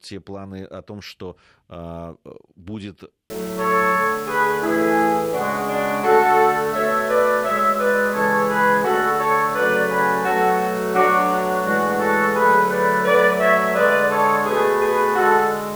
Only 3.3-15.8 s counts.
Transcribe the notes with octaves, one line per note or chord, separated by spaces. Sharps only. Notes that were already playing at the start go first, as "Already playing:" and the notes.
Already playing: A2 F#3 A3
A4 C#5
D3 A3
G#4 B4
A2 E3 A3 E4 G#4
C#3 G#3 D4 F#4
D4 F#4
D3 A3 F#4 A4
B2 A3 C#5 E5
B4 D5
B2 G#3 C#5 E5
B4 D5
C#3 E3 G#3 A4 C#5
G#4 B4
D3 A3 F#4 A4
A4 C#5
C#3 F#3 A3 B4 D5
G#4 B4
B2 F#3 A3 F#4 A4
B2 F#3 A3 D4 F#4
D4 F#4
A2 E3 G#3 D4 F#4
F#4 A4
D3 F#3 A3 G#4 B4
B4 D5
B2 F#3 A3 B4 D5
C#5 E5
D3 G#3 B4 D5
A4 C#5
B2 A3 G#4 B4
G#4 B4
D3 G#3 F#4 A4